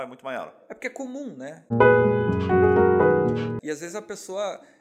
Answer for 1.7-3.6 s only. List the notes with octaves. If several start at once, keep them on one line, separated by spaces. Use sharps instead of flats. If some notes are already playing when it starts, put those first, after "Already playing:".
Already playing: A#2 G#3
A#2 G#4 B4
G#3
F#2
F#2 F#4
G#4
G#3 F#4 A#4
D#3 G#4 B4
A#2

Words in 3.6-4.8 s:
E às vezes a pessoa